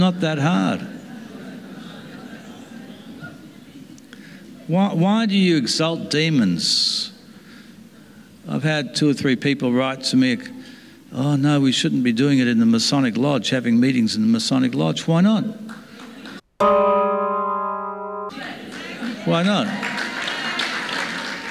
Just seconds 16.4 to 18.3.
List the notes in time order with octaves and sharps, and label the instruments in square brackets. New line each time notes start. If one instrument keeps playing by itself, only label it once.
[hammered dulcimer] G3 G#3 D#5